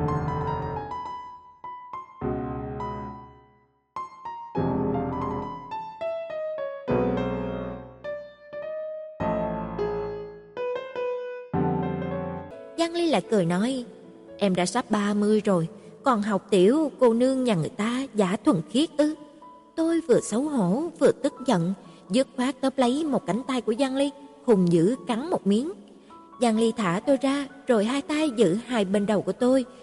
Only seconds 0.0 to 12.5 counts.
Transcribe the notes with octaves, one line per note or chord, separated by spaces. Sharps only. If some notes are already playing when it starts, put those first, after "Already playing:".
Already playing: F1 D#2 D3
C6
B5
B5
A#5
A#5
G#5
B5
B5
B5
C6
C#2 B2 G#3
B5
C6
A#5
E1 E2 C3 F3 G#3 G#5
F5
B5
C6
B5
B5
A5
E5
D#5
C#5
B1 B2 G#3 C4 B4
C5
D5
D5
D#5
A1 A2 F3 A3 D#5
G#4
B4
C5
B4
F2 D3 G3 B3
C5
C5
C#5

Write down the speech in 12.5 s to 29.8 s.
Giang Ly lại cười nói: "Em đã sắp 30 rồi, còn học tiểu cô nương nhà người ta giả thuần khiết ư?" Tôi vừa xấu hổ vừa tức giận, dứt khoát tóm lấy một cánh tay của Giang Ly, hùng dữ cắn một miếng. Giang Ly thả tôi ra, rồi hai tay giữ hai bên đầu của tôi,